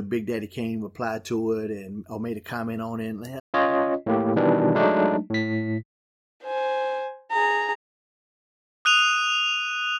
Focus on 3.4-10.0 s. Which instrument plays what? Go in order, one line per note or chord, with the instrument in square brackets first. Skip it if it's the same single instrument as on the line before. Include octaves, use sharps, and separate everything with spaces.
[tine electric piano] C#4 F4 C#5 D#5
A2 A#3 G4
B2 D#3 E3 G3 D4
F#3 G#3 A3 D4 D#4
A2 B6
[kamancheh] C5 G#5
G#4 A#5
[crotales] D#6 F#6 D#7 F7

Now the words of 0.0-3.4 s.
Big Daddy Kane replied to it and or made a comment on it, and had